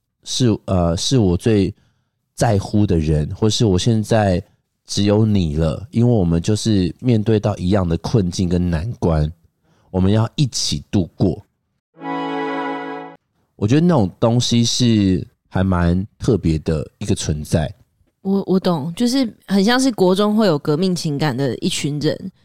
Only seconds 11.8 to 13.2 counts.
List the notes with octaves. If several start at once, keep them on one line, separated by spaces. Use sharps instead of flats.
E3 C#4 A4 F#5 G#5 B5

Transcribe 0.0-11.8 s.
是呃是我最在乎的人，或是我现在只有你了，因为我们就是面对到一样的困境跟难关，我们要一起度过。